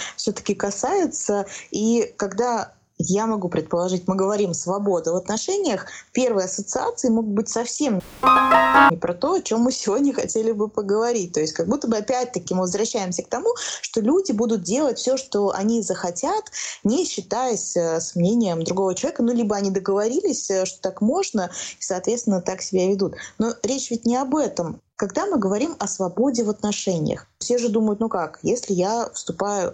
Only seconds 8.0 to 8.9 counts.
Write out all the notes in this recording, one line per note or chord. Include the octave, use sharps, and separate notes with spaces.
C4 D#6
G#5
E5 A#5
C#4 D#4 C#5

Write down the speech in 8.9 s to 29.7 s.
не про то, о чем мы сегодня хотели бы поговорить. То есть как будто бы опять-таки мы возвращаемся к тому, что люди будут делать все, что они захотят, не считаясь э, с мнением другого человека. Ну, либо они договорились, э, что так можно, и, соответственно, так себя ведут. Но речь ведь не об этом. Когда мы говорим о свободе в отношениях, все же думают, ну как, если я вступаю